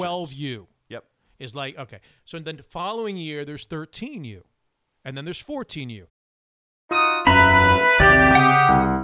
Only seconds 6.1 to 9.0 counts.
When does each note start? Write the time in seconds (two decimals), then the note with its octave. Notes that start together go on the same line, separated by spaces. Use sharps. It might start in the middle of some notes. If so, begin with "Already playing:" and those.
6.91 D#4 F4 F#4 D#6
7.27 E1 F#2 C#4 B4 E5 A#5 B5
8.00 A#1 D#2 C3 C4 G4 D5
8.35 C#3 F#5 D#6
8.69 C2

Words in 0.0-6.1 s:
12U. Yep. Is like okay. So then the following year there's 13U. And then there's 14U.